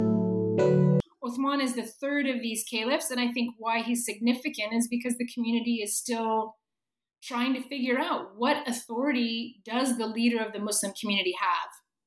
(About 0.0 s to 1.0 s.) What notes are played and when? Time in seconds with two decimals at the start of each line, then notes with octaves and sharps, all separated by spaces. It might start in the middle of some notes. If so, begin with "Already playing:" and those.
Already playing: A2 F#3 A3 E4 A4
0.58 D3 F#3 D4 B4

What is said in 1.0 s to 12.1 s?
Uthman is the third of these caliphs, and I think why he's significant is because the community is still trying to figure out what authority does the leader of the Muslim community have